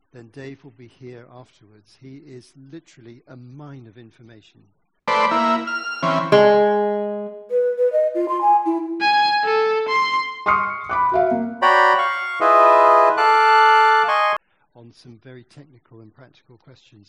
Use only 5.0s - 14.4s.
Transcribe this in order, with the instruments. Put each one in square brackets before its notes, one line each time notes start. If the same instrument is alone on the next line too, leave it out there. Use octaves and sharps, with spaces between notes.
[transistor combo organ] A3 B4 C5 D5
A#3 E4
F6
E3 C4 C#4
[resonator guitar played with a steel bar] G#3
[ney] B4
B4
D#5
F4
C6
G#5
E4
[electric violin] G#5
A4
C6
[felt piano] C6 C#6 D#6 F6 C7 C#7
B5 D6 F#6
F#4 E5 F5
A#3
[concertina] F#4 C#5 D5 G5 A#5 B5
F5 C#6
E4 F4 G#4 B4 D#5 E5
A4 F5 A5 D6 F#6
D#5 G#5 C6 C#6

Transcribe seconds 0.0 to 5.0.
then Dave will be here afterwards. He is literally a mine of information